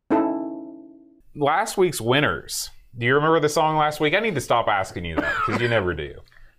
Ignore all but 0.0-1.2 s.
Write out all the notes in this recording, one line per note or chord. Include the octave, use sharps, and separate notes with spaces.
C#4 D#4 E4 A4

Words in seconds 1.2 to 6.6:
last week's winners. Do you remember the song last week? I need to stop asking you that because you never do.